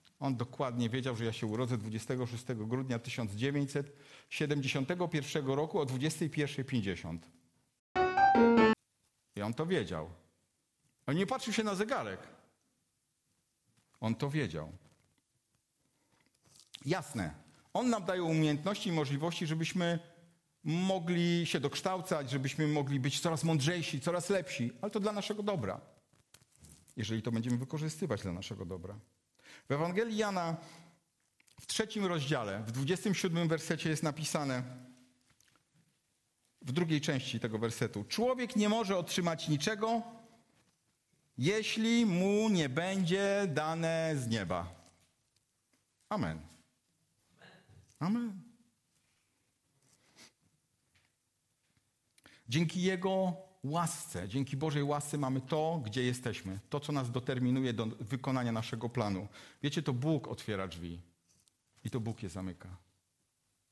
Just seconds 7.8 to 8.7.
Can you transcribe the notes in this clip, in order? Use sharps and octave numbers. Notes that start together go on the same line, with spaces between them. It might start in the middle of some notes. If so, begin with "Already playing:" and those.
F#4
G5
A#3
A3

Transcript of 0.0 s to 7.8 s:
On dokładnie wiedział, że ja się urodzę 26 grudnia 1971 roku o 21.50.